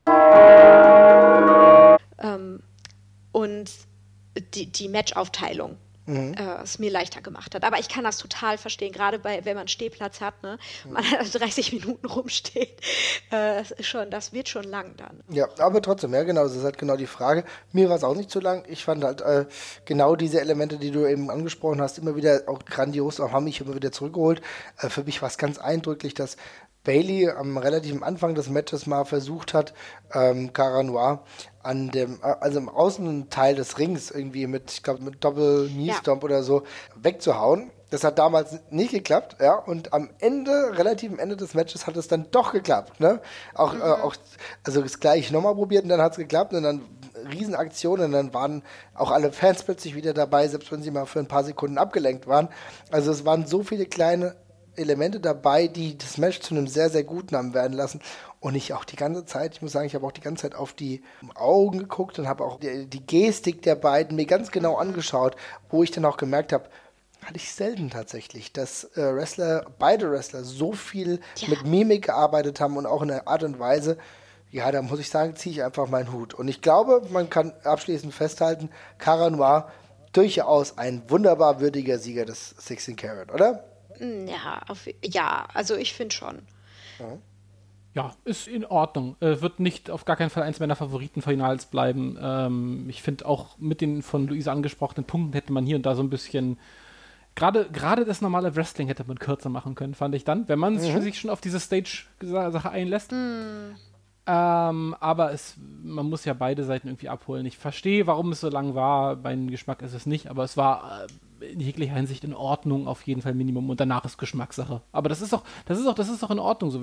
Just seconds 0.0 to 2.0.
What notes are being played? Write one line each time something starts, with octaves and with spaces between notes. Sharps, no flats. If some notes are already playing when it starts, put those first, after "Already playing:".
D#3 E4
G#3 C#4
A#4
D#3 G#4
G#3 C#4 A#4
E3 A#4
B4
G#3 D#4 C#5
D#5
E3